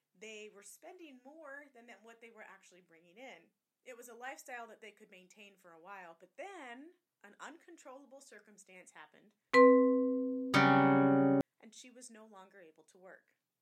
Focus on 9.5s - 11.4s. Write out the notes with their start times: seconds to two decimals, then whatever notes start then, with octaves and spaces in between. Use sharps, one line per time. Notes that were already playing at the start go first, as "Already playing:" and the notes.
9.54 C4 B4 C6
10.54 C#3 F#3 G3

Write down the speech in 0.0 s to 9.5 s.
they were spending more than what they were actually bringing in. It was a lifestyle that they could maintain for a while, but then an uncontrollable circumstance happened